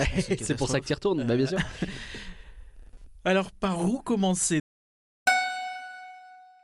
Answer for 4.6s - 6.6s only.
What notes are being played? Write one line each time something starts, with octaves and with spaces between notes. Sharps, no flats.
F#5